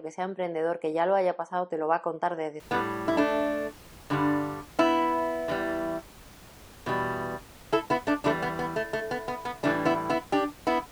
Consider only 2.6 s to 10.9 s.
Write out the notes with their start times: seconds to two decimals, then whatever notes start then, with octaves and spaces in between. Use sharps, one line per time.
2.71 A2 G3 B3
3.08 E4
3.17 A3 D4
4.10 G2 D3 G3
4.79 B3 E4
5.48 E2 E3 G3
6.86 E2 B2 G3
7.72 E4 A4
7.90 B3 E4
8.07 A3 D4
8.24 E2 E3 G3 A3 D4
8.42 B3
8.59 B3
8.76 A3
8.93 A3
9.11 B3
9.28 B3
9.45 B3
9.63 A2 E3 G3 A3 D4
9.85 B3 E4
10.10 B3 E4
10.32 D4 G4
10.67 B3 E4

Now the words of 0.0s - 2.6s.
que sea emprendedor, que ya lo haya pasado, te lo va a contar desde